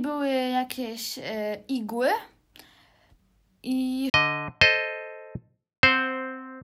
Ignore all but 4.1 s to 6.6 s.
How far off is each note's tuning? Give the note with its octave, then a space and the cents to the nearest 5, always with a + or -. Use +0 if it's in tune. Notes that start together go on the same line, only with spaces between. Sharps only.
D3 +0 D#5 +0
A4 +0 C5 +0 D#5 +0
C4 -5 C5 +0 F#5 +0